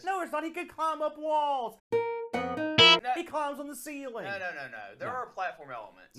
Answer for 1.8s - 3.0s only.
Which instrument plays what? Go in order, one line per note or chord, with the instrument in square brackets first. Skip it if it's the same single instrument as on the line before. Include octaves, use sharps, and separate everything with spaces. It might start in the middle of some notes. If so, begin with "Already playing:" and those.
[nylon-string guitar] A#4
F2 B3 F#5
D#4
[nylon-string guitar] F3 A#4 [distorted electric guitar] E4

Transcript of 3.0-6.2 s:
No. He climbs on the ceiling. No, no, no, no. There No. are platform elements.